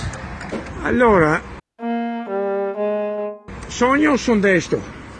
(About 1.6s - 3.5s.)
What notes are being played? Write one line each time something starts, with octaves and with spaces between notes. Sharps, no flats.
A#3
G3
G#3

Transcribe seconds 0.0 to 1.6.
Allora,